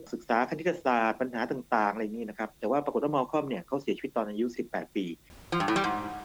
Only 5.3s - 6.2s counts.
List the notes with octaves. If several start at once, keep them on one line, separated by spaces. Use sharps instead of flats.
F3
G2
A2
G3
G#2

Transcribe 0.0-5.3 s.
ศึกษาคณิตศาสตร์ปัญหาต่างๆอะไรอย่างนี้นะครับแต่ว่าปรากฏว่ามอร์คอมเนี่ยเขาเสียชีวิตตอนอายุ 18 ปี